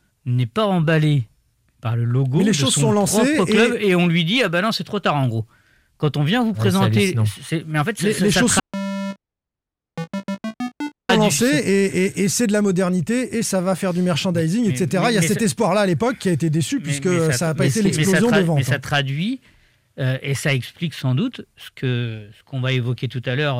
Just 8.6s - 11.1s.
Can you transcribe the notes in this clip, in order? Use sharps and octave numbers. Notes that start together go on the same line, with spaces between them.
G3
E3
G3
G3
A3
B3
D4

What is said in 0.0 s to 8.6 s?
n'est pas emballé par le logo Mais les de choses son sont lancées propre et- club et... on lui dit ah ben non c'est trop tard en gros. Quand on vient vous présenter, c'est- mais en fait les, ça- les ça choses sont